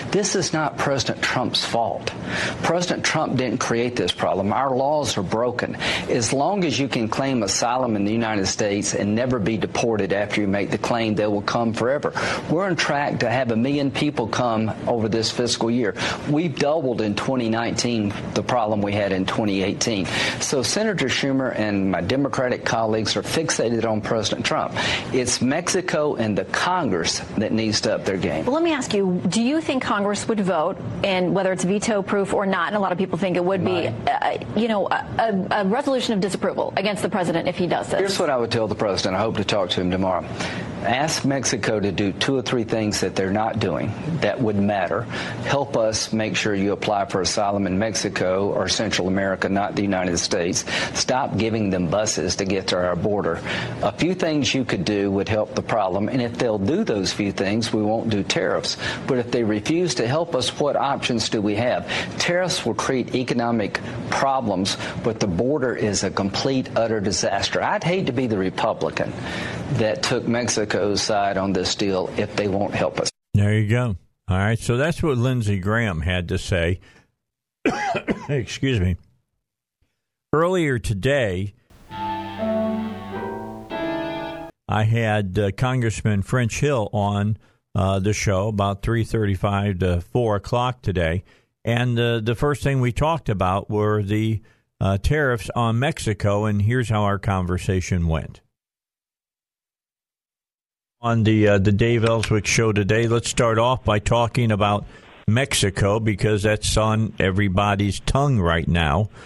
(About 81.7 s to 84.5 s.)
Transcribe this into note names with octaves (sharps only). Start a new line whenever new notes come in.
G2 E4 A5
A3 F#4 E5
A2 G4 A#4 B4
C#2 D#3 D4 E4 A4 G#5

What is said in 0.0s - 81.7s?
This is not President Trump's fault. President Trump didn't create this problem. Our laws are broken. As long as you can claim asylum in the United States and never be deported after you make the claim, they will come forever. We're on track to have a million people come over this fiscal year. We've doubled in 2019 the problem we had in 2018. So Senator Schumer and my Democratic colleagues are fixated on President Trump. It's Mexico and the Congress that needs to up their game. Well, let me ask you: Do you think Congress would vote, and whether it's veto proof or not, and a lot of people think it would be, uh, you know, a, a resolution of disapproval against the president if he does this? Here's what I would tell the president. I hope to talk to him tomorrow. Ask Mexico to do two or three things that they're not doing that would matter. Help us make sure you apply for asylum in Mexico or Central America, not the United States. Stop giving them buses to get to our border. A few things you could do would help the problem. And if they'll do those few things, we won't do tariffs. But if they refuse to help us, what options do we have? Tariffs will create economic problems, but the border is a complete, utter disaster. I'd hate to be the Republican that took Mexico's side on this deal if they won't help us. There you go. All right. So that's what Lindsey Graham had to say. Excuse me. Earlier today,